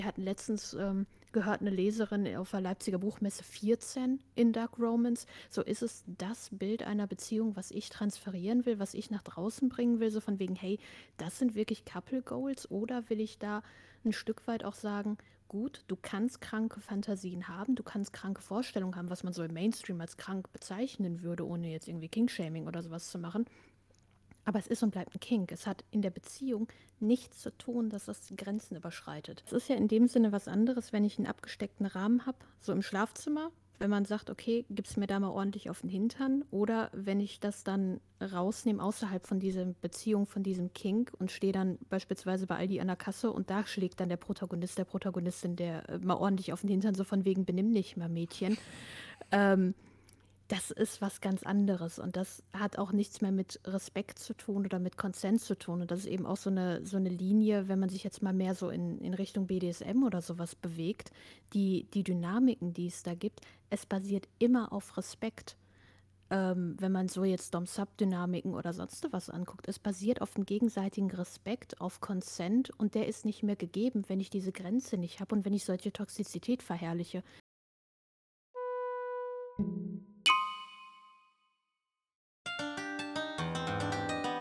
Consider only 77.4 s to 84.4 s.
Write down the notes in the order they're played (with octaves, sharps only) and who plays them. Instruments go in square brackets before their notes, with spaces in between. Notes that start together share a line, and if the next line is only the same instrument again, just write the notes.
[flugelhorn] B4
[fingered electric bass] F3 G3 G#3
[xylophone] C6 D#6 C#7 D#7 F#7
[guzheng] F5
D4
G4
A5
D#4
E2
C4
G#2
D4
G4
D#5
B3